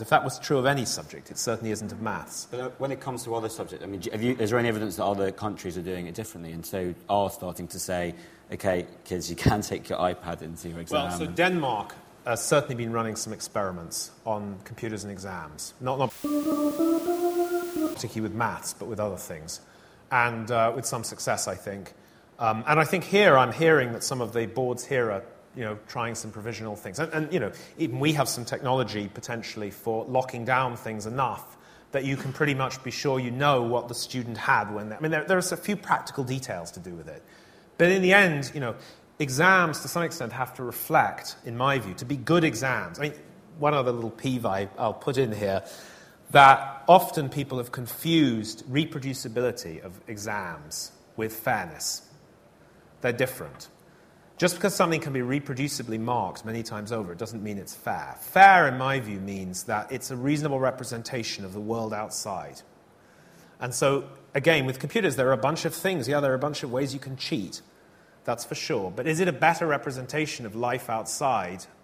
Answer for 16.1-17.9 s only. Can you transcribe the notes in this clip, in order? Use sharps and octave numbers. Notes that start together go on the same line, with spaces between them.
D4
D#4
D4
E4
F4
D#4